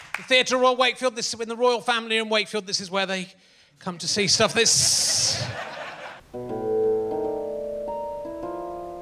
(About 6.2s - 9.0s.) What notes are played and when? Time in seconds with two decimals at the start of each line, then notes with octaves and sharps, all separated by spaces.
6.34 B2
6.49 A2
6.83 A3
7.11 D#3
7.24 D5
7.88 A#5
8.25 E4
8.43 F3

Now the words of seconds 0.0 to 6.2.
The Theatre Royal Wakefield. This is in the royal family in Wakefield. This is where they come to see stuff. This.